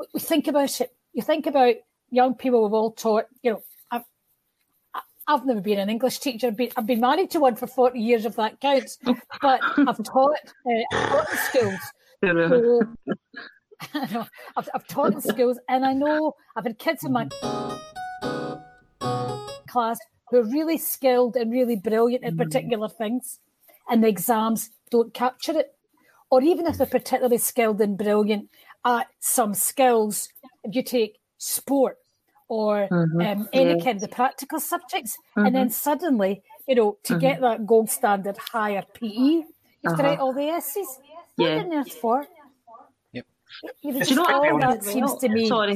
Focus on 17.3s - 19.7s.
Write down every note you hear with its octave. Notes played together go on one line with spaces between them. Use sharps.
C#5
D#2 C#3 G#3 B3 D#5
D#5
F#5
D#2 C#3 G#3 B3 F#5
C#2 B2 B3 C#5
G#4
C#5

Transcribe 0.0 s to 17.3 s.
we think about it. You think about young people we've all taught. You know, I've, never been an English teacher. I've been, I've been married to one for forty years, if that counts. But I've taught, uh, I've taught in schools. So, I've, I've taught in schools, and I know I've had kids in my mm-hmm.